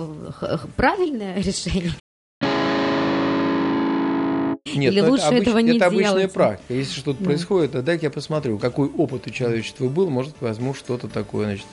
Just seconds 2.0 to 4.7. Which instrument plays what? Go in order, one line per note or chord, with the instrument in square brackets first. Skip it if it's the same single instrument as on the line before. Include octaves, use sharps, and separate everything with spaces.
[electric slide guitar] C#4 E4 G#4